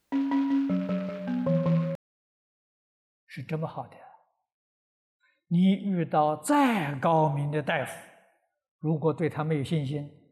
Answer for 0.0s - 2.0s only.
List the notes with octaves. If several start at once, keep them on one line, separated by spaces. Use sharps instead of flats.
C#4
C#4
C#4
F#3
F#3
F#3
B3
E3
E3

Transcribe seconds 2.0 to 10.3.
是这么好的。你遇到再高明的大夫，如果对他没有信心，